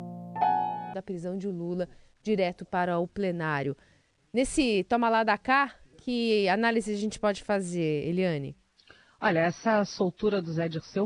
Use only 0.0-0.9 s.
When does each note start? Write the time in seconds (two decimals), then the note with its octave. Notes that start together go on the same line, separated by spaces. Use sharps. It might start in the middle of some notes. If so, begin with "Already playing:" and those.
Already playing: A#2 F3
0.36 A5
0.41 F#5 G#5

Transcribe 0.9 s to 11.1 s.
da prisão de Lula direto para o plenário. Nesse toma lá da cá, que análise a gente pode fazer, Eliane? Olha, essa soltura do Zé Dirceu